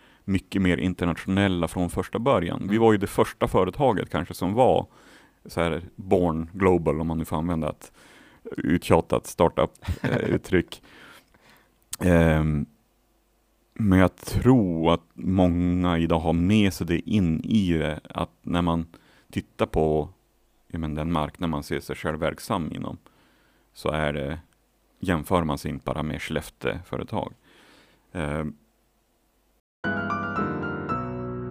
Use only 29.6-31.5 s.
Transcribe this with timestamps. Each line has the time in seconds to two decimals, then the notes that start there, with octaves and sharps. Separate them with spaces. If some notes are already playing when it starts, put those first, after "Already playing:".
29.84 G2 E3 G#3 B3 E4 F#6
29.97 F6
30.10 D6
30.23 F6
30.36 F2 D3 G3 A#3 D#4 E6
30.62 F6
30.89 B1 B2 F#3 B3 E6